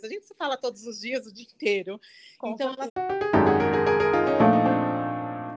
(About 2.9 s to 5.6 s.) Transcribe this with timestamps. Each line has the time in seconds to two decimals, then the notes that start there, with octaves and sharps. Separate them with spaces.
2.96 F#4
3.09 G4
3.21 G#4
3.33 G#1 F#2 D#3 G#3 G4 A4
3.46 F#4 G#4
3.60 G#4 A#4
3.73 G#4 A#4
3.86 G#4 A#4
4.00 G#4 A#4
4.13 D#4 F4
4.26 C#4 D#4
4.40 A#2 F3 A3 D4
4.53 D#4
4.65 C4 D4